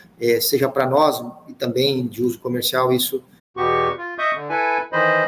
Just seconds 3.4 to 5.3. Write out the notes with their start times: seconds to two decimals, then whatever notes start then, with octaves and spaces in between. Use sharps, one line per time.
3.57 E2 B2 B3 F#4 G4 C#6
3.98 F4
4.18 D#5 E5 C#6 D#6 G6
4.35 D3
4.50 E4 A4 B4 G#5
4.93 D#3 E3 C5 D#5 B5